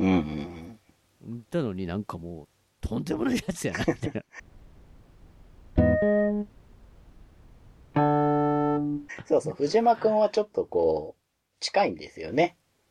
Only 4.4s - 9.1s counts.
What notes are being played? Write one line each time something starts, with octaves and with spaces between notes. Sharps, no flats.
E2 G#2 B3 D#5
G#3
D3 A4 D5 F#5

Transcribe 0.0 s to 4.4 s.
うんうんたのになんかもう、とんでもないやつやな、みたいな。